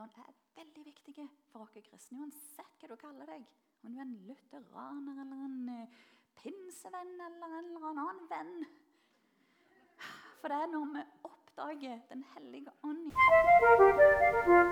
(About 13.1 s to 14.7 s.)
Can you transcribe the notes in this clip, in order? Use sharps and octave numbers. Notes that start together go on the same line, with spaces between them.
C6
E5
F5
A#4
G4
D5
F5
A#4
F4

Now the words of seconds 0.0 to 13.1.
ånd er veldig viktig for oss kristne, uansett hva du kaller deg. Om du er en lutheraner eller en uh, pinsevenn eller en eller annen venn. For det er når vi oppdager Den hellige ånd